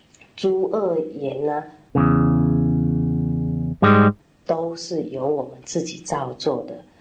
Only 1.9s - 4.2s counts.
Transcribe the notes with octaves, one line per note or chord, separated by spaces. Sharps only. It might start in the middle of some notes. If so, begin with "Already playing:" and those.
E2 G#2 C#3
G#2 G3 G#3